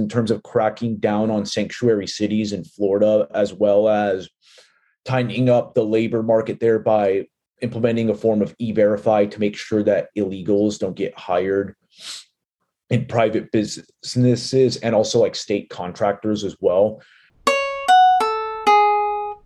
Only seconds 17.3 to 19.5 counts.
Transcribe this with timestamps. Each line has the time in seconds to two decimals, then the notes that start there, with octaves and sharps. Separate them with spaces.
17.47 C#5
17.88 F#5
18.20 A4
18.67 G#4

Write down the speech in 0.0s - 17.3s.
in terms of cracking down on sanctuary cities in Florida, as well as tightening up the labor market there by implementing a form of e-verify to make sure that illegals don't get hired in private businesses and also like state contractors as well.